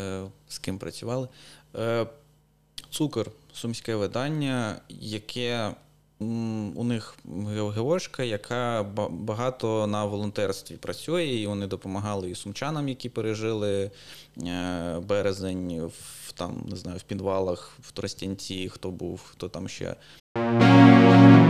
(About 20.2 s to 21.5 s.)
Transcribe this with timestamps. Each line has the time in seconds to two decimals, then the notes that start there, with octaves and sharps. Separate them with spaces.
20.36 A#2
20.60 F#3 A#3 C#4
20.84 A#2
21.09 F#3 A#3 C#4
21.34 E3